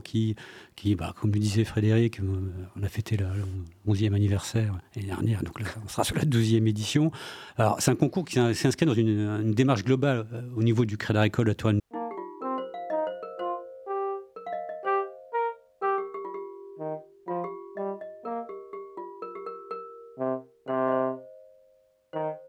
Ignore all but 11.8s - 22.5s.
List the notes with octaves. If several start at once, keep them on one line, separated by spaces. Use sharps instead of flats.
A#3 D#4
G4
F4
C4 A#4
C5
F5
D#4 D#5
C5
A#4
F4 C5
G4
A#4
F5
D#5
D#5
G4 C5
A#4
G4 A#4
G4
G4
F4
G4
D#3
F3 F4
G4
G3 D#5
D#5
A#3 A#4
G4
G4
F4
A#4
G4
A#4
A#4
C3
C3 C5
D#5
C5
D#3 C5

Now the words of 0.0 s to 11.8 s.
qui, bah, comme le disait Frédéric, euh, on a fêté le 11e anniversaire l'année dernière, donc là, on sera sur la 12e édition. Alors c'est un concours qui s'inscrit dans une, démarche globale euh, au niveau du Crédit Agricole à Touraine